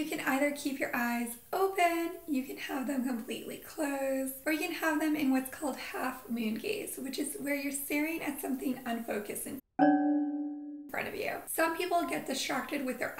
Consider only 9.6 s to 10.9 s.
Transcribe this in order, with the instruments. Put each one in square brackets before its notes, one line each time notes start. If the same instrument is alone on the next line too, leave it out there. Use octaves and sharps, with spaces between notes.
[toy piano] C#4 D4 C#5 D5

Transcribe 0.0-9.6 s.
can either keep your eyes open, you can have them completely closed, or you can have them in what's called half moon gaze, which is where you're staring at something something unfocused in